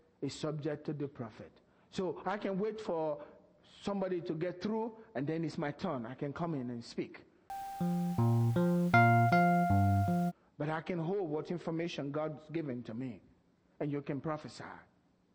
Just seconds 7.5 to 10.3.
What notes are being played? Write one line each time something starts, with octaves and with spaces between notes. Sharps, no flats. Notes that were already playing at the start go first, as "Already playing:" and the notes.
Already playing: G5
F3
A#2
F3
A#2 F5
F3 F5
G2
F3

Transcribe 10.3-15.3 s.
But I can hold what information God's given to me, and you can prophesy.